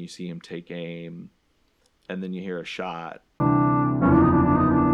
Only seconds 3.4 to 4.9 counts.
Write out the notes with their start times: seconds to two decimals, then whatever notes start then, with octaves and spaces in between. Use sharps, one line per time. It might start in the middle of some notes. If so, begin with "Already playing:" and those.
Already playing: D2 C3 E3 G3 C4 D4
4.01 F#1 E2 C#3 F3 C#4
4.12 D4
4.22 D#4
4.32 D4
4.42 D4
4.56 D#4
4.69 D4